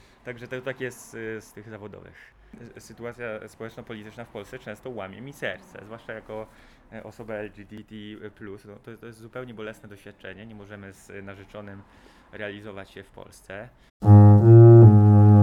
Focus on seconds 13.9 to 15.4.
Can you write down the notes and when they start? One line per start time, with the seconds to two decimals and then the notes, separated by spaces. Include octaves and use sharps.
14.04 G#2
14.43 A#2
14.81 G#2